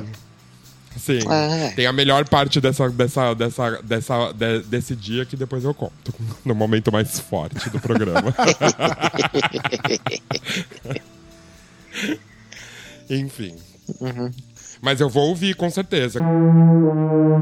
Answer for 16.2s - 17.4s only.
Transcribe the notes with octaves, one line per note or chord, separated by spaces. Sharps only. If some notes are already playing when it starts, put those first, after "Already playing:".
Already playing: E3
D#3